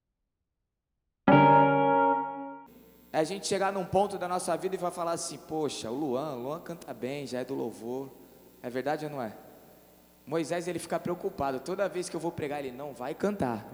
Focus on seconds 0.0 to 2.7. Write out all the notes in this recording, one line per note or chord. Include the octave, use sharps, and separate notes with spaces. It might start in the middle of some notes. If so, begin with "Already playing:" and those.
D3 G3 C#4 A#4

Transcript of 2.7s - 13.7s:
É a gente chegar num ponto da nossa vida e vai falar assim: Poxa, o Luan, o Luan canta bem, já é do louvor. É verdade ou não é? Moisés ele fica preocupado. Toda vez que eu vou pregar, ele não vai cantar.